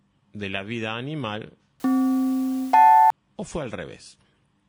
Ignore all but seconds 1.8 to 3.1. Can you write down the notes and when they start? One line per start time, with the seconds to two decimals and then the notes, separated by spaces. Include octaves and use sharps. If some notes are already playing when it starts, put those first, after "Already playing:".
1.84 C4
2.73 F#5 A5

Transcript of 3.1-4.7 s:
o fue al revés.